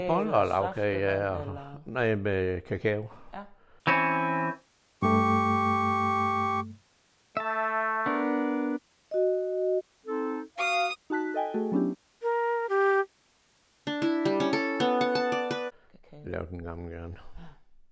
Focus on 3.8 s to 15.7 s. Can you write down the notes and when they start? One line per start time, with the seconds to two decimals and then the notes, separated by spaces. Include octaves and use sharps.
3.87 E3 C4 C#4
5.02 G2 A3 G4 C#6
7.37 A3 E5 A5
8.06 B3 D4 A#4
9.11 F#4 D#5
10.06 C4 D#4 A4
10.58 F#4 F5 D#6
11.10 D#4 F#4 A5 F#6 B6
11.34 A4 D#5 G5 G#5
11.54 A3 F#4 G#4 A4
11.72 F#3 B3 C#4 D4 E4 G4
12.22 A#4
12.69 G4
13.87 D4
14.02 E4
14.25 G3
14.40 C#4
14.53 A4
14.80 B3
15.01 F#5
15.15 A5
15.32 D5
15.51 B4